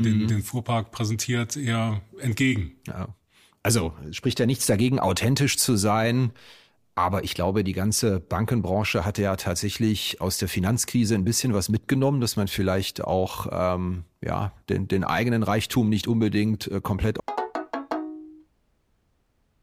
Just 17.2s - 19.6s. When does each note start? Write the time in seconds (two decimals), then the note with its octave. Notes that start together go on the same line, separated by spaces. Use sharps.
17.28 G#4
17.37 F#4 A4
17.55 D#4 F#4
17.73 C#4 E4
17.91 D#4 F#4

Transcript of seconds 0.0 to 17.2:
den, den Fuhrpark präsentiert, eher entgegen. Ja. Also spricht ja nichts dagegen, authentisch zu sein. Aber ich glaube, die ganze Bankenbranche hatte ja tatsächlich aus der Finanzkrise ein bisschen was mitgenommen, dass man vielleicht auch ähm, ja den, den eigenen Reichtum nicht unbedingt äh, komplett